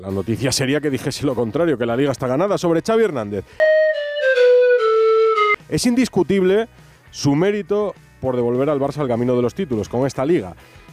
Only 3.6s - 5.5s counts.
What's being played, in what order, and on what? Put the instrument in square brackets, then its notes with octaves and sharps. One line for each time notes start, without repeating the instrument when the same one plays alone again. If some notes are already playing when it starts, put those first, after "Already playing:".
Already playing: [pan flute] D#5
D5
C5
B4
A4
G#4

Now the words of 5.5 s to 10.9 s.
Es indiscutible su mérito por devolver al Barça al camino de los títulos con esta liga.